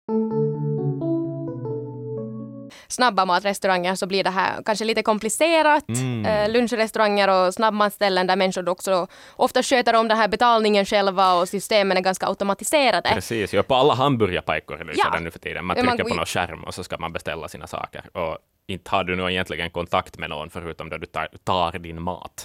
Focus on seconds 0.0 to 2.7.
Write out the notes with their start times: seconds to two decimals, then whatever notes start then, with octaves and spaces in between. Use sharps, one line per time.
0.09 A3 A4
0.31 D3 A4
0.55 D3
0.78 C#3 F#4
1.01 C#3 E4
1.25 C#3
1.48 B2 B4
1.65 A4
1.70 D4
1.94 B2
2.17 A3 C#5
2.40 C#4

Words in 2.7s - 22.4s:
snabba matrestauranger så blir det här kanske lite komplicerat. Eh, Lunchrestauranger och snabbmatsställen där människor också ofta sköter om den här betalningen själva och systemen är ganska automatiserade. Precis, ja, på alla hamburgerpajkor är det Ja. nu för tiden. Man man trycker går på någon skärm och så ska man beställa sina saker. Och inte har du nog egentligen kontakt med någon förutom då du tar, tar din mat.